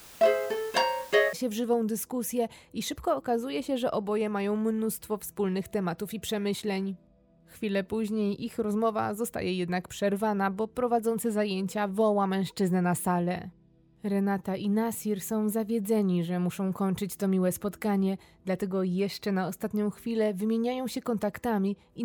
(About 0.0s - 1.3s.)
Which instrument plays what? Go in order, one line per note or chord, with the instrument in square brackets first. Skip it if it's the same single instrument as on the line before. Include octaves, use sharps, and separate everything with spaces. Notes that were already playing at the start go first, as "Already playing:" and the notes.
[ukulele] G#4 C5 E5
A4
C5 C#5 F5 A#5
G#4 C#5 D#5 E5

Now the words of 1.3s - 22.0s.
się w żywą dyskusję i szybko okazuje się, że oboje mają mnóstwo wspólnych tematów i przemyśleń. Chwilę później ich rozmowa zostaje jednak przerwana, bo prowadzący zajęcia woła mężczyznę na salę. Renata i Nasir są zawiedzeni, że muszą kończyć to miłe spotkanie, dlatego jeszcze na ostatnią chwilę wymieniają się kontaktami i